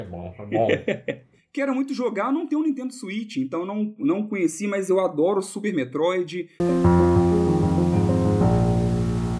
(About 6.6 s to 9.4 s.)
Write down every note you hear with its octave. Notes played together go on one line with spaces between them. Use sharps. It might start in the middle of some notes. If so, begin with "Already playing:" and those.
Already playing: F3
C4
F2
F3
F2
G#3
D#3
F2
F3
G#2
C4
G#2
A#1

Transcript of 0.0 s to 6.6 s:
bom. É bom. Quero muito jogar, não tenho um Nintendo Switch, então não, não conheci, mas eu adoro Super Metroid.